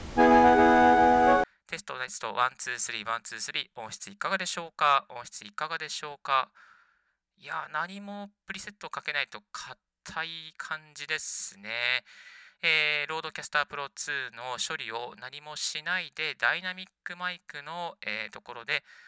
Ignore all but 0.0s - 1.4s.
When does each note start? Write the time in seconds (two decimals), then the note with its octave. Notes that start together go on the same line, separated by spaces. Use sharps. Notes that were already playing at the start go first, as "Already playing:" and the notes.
0.17 B3 E4 G#4 G#5
0.30 G#5
0.44 F#5
0.57 B3 E4 G#4
0.96 B3 E4 G#4
1.27 C#5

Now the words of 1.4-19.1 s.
テストテスト、1、2、3、1、2、3、音質いかがでしょうか？音質いかがでしょうか？いや、何もプリセットをかけないと硬い感じですね。えー、 RODECaster Pro 2の処理を何もしないで、ダイナミックマイクの、えー、ところで、